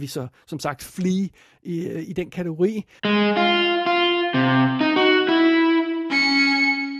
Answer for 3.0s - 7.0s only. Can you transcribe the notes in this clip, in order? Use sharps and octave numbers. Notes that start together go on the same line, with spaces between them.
G#3
F4
F4
C3
D#4
F#4
E4
C#4 C#7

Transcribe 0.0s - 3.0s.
vi så, som sagt, Flea i, øh, i den kategori.